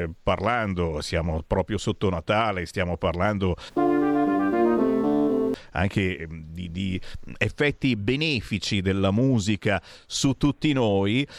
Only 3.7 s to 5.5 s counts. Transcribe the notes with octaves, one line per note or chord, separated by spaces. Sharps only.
D3 F4
F4
G4
F4
G2 F4
G4
A#2 F4
D#4
C3 A3
D3
C3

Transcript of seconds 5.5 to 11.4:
anche ehm, di, di, effetti benefici della musica su tutti noi.